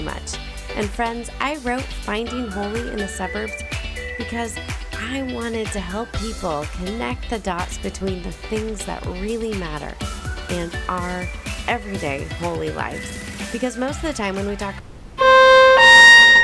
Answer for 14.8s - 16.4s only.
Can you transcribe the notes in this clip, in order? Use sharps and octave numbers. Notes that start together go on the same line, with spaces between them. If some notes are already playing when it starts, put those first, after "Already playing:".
C5
A#5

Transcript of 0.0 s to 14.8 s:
Much. And friends, I wrote Finding Holy in the Suburbs because I wanted to help people connect the dots between the things that really matter and our everyday holy lives. Because most of the time, when we talk